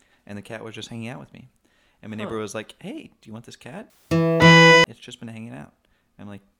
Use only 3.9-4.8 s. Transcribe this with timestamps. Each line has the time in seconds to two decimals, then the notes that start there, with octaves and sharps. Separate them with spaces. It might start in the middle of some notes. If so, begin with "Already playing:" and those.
4.11 E3
4.42 E3 B4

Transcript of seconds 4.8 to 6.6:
It's just been hanging out." I'm like,